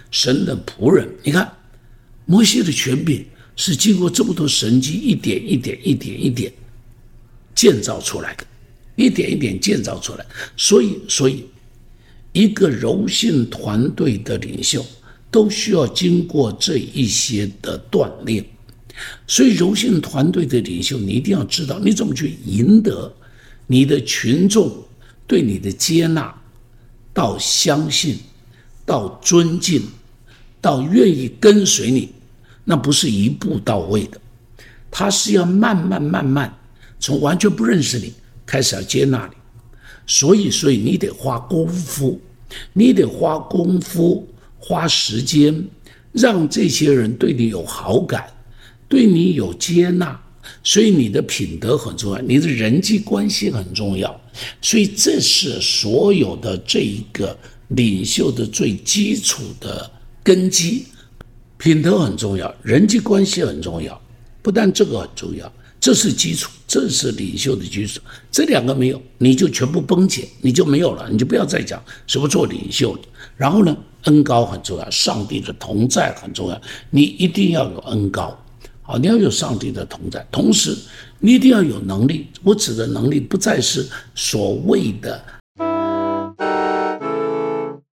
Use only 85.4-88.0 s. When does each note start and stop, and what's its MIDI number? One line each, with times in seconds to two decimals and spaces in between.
85.58 86.25 43
85.58 86.25 64
86.40 86.92 55
86.40 86.92 63
86.40 86.92 66
86.40 86.92 69
86.40 86.92 70
86.40 86.92 78
87.01 87.72 49
87.01 87.72 52
87.01 87.72 57
87.01 87.72 69